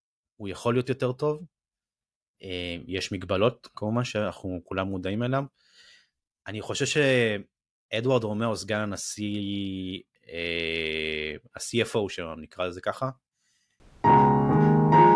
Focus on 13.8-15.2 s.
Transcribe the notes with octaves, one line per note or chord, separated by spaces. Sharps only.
C#2 B2 G#3 A#5
D#2 D#3 G#3
F3 G#3 A#5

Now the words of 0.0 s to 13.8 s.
הוא יכול להיות יותר טוב, יש מגבלות כמובן שאנחנו כולם מודעים אליהם. אני חושב שאדוארד רומאו סגן הנשיא, אה, ה-CFO שלנו נקרא לזה ככה,